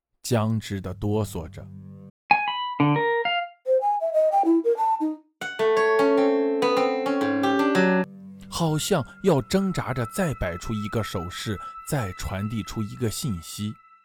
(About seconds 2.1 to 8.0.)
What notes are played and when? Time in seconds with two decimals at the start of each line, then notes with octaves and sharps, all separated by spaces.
2.31 G#5
2.48 B5
2.80 D3
2.96 A#4
3.25 F5
3.66 C5
3.81 G#5
4.01 E5
4.13 D#5
4.32 G5
4.45 E4
4.64 A#4
4.77 A5
5.00 D#4
5.41 F#5
5.59 A3
5.77 C#5
5.99 C#4
6.17 C4
6.62 B3
6.77 C4
7.06 C#4
7.21 G#2
7.43 G4
7.59 D4
7.75 F#3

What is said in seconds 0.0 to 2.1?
僵直地哆嗦着，